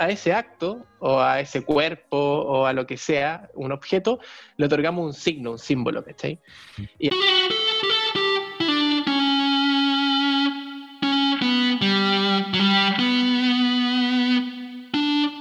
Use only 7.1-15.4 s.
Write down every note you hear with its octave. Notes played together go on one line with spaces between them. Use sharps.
F#4
G4
F#4
A4
G4
A4
G4
E4
D4
C#4
C#4
B3
G3
F#3
G3
B3
D4